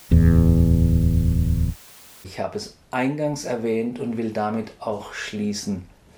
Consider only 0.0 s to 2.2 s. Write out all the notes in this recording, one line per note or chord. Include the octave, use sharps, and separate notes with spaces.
D1 E2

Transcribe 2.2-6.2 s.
Ich habe es eingangs erwähnt und will damit auch schließen.